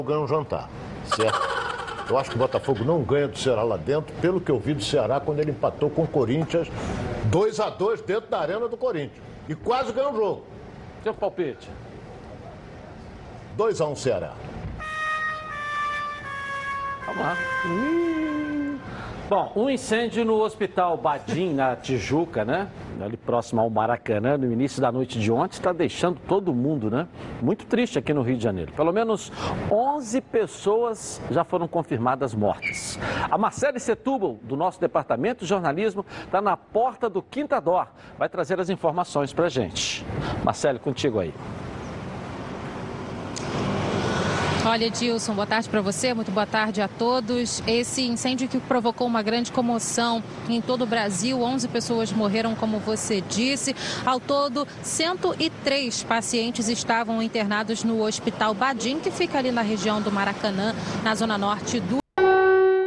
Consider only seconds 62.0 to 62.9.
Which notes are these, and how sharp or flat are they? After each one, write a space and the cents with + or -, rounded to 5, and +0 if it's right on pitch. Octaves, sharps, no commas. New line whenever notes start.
F#4 +40